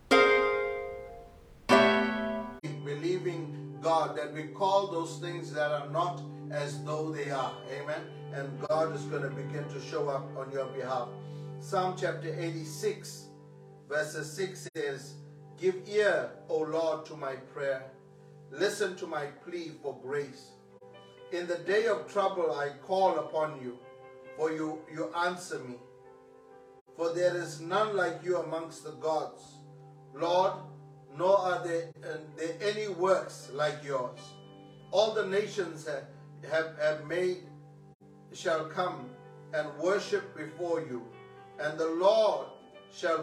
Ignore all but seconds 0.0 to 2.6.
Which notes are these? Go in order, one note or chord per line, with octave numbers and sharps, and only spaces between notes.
G#4 A#4 C5 F5
A3 B3 G4 C#5 E5